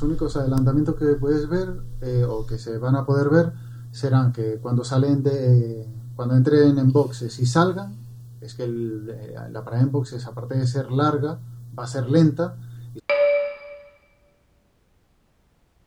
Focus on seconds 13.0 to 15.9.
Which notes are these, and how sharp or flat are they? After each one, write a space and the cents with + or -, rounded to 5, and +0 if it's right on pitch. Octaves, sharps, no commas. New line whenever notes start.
D5 -30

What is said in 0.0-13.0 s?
únicos adelantamientos que puedes ver eh, o que se van a poder ver serán que cuando salen de cuando entren en boxes y salgan es que el- eh, la parada en boxes aparte de ser larga va a ser lenta y